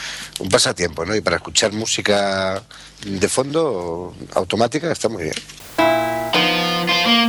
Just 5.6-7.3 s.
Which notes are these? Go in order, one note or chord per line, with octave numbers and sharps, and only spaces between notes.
A#2 E4
F3 B3 D#4
F4 C5
A#3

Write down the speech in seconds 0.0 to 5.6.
un pasatiempo, ¿no? Y para escuchar música de fondo automática está muy bien.